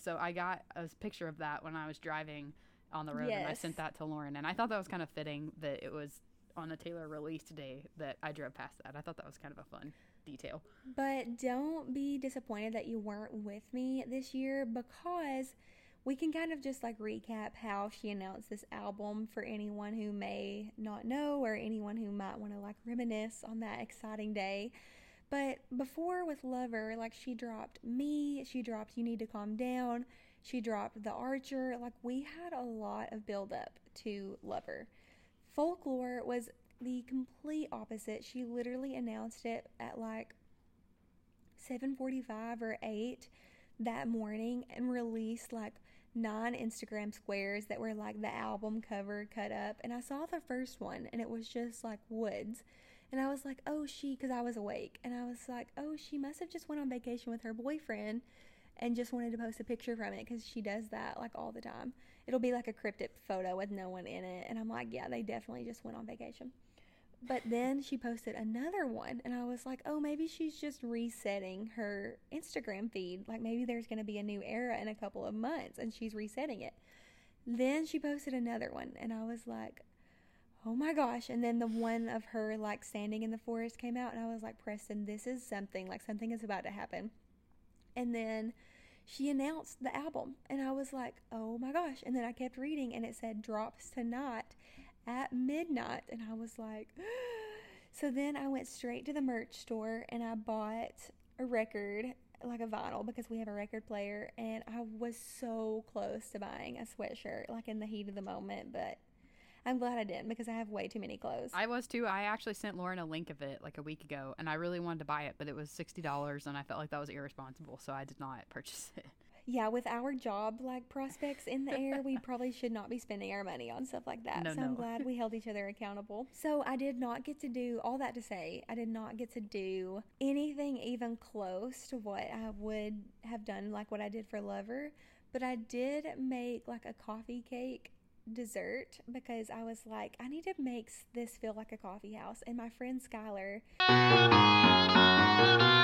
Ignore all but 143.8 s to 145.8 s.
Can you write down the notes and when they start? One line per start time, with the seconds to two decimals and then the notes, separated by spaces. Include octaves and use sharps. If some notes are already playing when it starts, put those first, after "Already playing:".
Already playing: F#4
143.88 B2
144.10 A#2
144.31 G#2 G#4
144.63 F#2
144.89 G#4
144.95 F#2 F#4
145.17 G#2
145.39 A#2
145.60 B2 F4